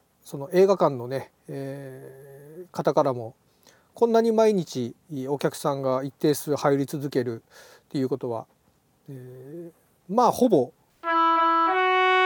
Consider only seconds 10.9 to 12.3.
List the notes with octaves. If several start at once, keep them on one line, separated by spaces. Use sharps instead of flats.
E4
E4
F#4